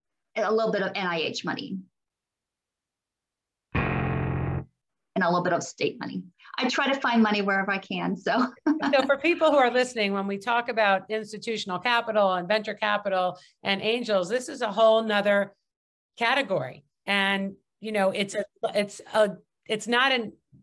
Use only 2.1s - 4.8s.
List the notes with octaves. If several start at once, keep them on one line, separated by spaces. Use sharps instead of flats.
F1 D2 A2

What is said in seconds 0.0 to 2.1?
a little bit of NIH money